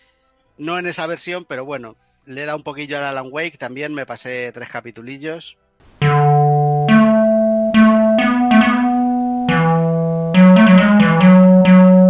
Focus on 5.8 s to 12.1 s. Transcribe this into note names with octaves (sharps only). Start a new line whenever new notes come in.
D3
A3
A3
B3
A3
B3
E3
F#3
A3
F#3
G#3
E3
F#3
F#3